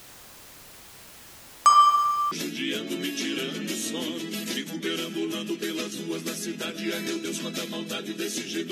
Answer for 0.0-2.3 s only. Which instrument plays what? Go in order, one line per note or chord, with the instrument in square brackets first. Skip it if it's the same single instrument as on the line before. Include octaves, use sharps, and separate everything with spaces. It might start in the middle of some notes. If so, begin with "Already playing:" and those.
[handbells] D6